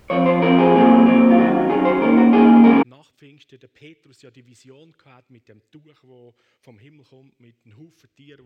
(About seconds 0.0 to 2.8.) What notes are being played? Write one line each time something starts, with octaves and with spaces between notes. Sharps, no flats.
F3 C4 C#5
C5
F3 C4 A#4
G#4
A#2 F#3 C4
A#2 F#3 C4
F4
D#3 F#3 C#4 F#4
D#3 F#3 C#4 G#4
C5
D#3 A#3 C#4 A#4
F#4
D#3 A#3 C#4 G#4
C#3 G#3 C#4 A#4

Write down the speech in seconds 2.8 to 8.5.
nach Pfingsten, der Petrus ja die Vision gehabt mit dem Tuch, wo vom Himmel kommt, mit einem Haufen Tieren,